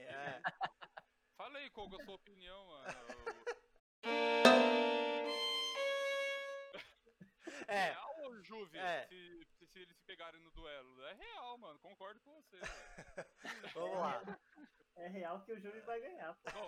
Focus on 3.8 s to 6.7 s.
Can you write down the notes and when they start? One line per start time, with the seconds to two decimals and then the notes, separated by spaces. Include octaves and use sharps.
4.04 A#3 D4
4.45 B3 C5 E5
5.26 C6
5.77 C#5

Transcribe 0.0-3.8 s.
que É. Fala aí é a sua opinião, mano.